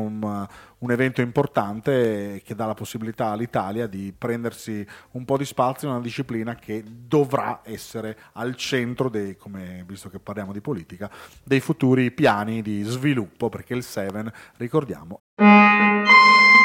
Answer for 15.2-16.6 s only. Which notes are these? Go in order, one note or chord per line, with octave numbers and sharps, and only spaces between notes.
G#3
C6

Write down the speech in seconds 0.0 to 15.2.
un, un evento importante che dà la possibilità all'Italia di prendersi un po' di spazio in una disciplina che dovrà essere al centro dei, come visto che parliamo di politica, dei futuri piani di sviluppo perché il Seven, ricordiamo,